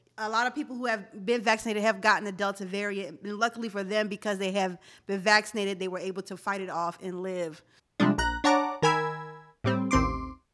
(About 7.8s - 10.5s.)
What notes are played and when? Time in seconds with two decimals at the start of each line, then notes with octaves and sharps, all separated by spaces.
8.00 C3 F3 G3 G#3 D4
8.18 A#1 A#5 F#6
8.44 D4 C#5 F#5 A5 A#5 D6
8.82 D#3 A#4 G#5 B5 E6 G#6
9.64 A2 G3 C4
9.91 A1 D#2 C4 C6 D6